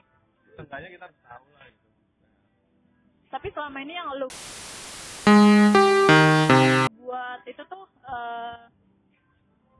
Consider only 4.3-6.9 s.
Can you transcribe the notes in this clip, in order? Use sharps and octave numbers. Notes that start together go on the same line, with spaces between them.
G#3
G4
D#3
C3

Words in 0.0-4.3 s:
Seenggaknya kita harus tahu lah gitu Tapi selama ini yang lu